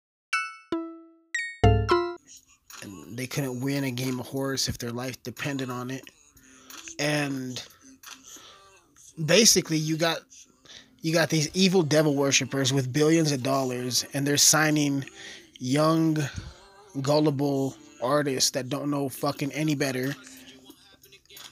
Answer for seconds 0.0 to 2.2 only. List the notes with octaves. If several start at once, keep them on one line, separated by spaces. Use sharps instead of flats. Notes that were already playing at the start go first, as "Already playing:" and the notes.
E6 F#6 C#7 E7
E4
A#6 C#7
C2 G#2 A4 F5
F4 B5 C6 E6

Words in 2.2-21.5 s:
And they couldn't win a game of horse if their life depended on it. And basically you got you got these evil devil worshippers with billions of dollars and they're signing young gullible artists that don't know fucking any better.